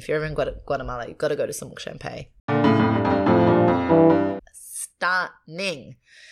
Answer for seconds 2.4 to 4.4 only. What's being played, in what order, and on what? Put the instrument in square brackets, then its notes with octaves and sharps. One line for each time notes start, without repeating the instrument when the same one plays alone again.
[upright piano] A#2 D3
A2 C#3
F2 A2
G2
F2
G2
[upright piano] F2 A2 [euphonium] F3
[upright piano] G2 A#2
F2
[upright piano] G2 [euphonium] E3
[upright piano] G2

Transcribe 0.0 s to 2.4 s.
If you're ever in Guat- Guatemala, you've got to go to Semuc Champey.